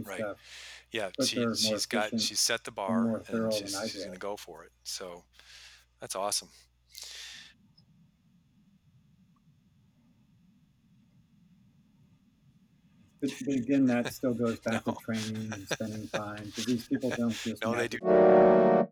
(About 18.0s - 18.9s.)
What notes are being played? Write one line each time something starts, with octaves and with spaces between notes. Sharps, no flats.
D#3 F#3 G3 A3 A#3 F#4